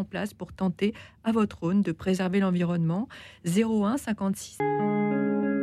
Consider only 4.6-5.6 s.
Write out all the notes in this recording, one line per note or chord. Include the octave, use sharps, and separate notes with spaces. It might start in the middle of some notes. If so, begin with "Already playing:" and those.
Already playing: D3 G#4
G#3
C#4
C#4